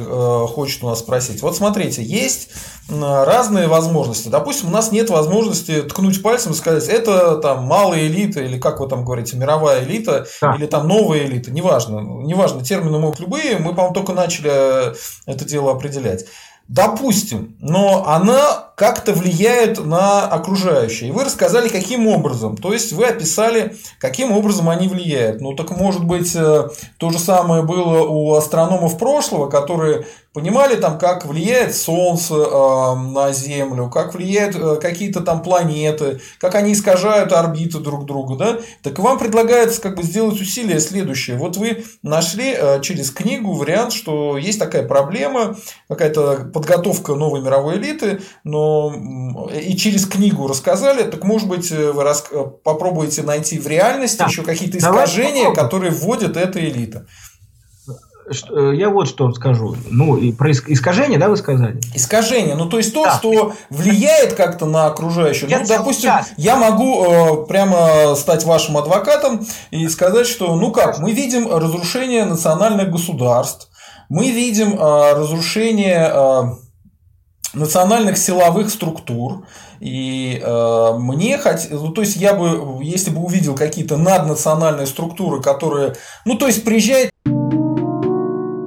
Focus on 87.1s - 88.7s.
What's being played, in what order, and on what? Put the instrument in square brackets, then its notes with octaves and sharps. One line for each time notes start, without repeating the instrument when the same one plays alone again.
[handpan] C3 D#3 F#3 A#3 D4
D#4
F4
C3 D#3 F#3 A#3 F#4